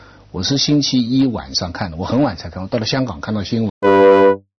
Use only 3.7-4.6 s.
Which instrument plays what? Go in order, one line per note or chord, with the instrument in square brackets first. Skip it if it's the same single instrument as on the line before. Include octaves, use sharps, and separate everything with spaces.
[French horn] G2 [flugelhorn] B4